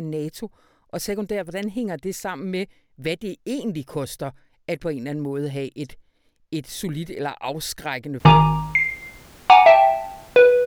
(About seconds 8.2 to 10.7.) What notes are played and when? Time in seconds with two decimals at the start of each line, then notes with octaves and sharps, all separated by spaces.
8.25 G#1 D#3 G#5 A#5 D6
8.75 C7
9.50 F#5 G#5 A#5 D6
9.66 E5 G5 A5
10.36 B4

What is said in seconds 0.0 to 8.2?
af NATO? Og sekundært, hvordan hænger det sammen med, hvad det egentlig koster at på en eller anden måde have et, et solidt eller afskrækkende